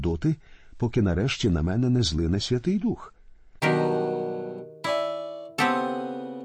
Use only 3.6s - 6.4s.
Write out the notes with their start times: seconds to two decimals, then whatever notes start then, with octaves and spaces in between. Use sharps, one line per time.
3.62 G2 B2 D#3 F#3 G4 A#4
4.84 E4 C#5 D5 G#5
5.58 C#3 B3 C4 G4 A4 D#6